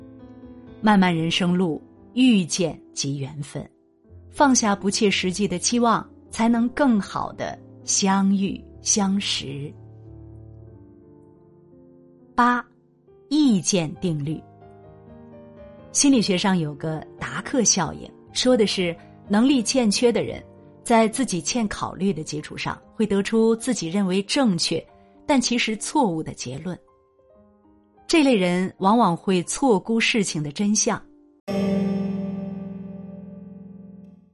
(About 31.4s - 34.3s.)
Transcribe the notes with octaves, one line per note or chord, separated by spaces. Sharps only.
C2 F2 A#2 G3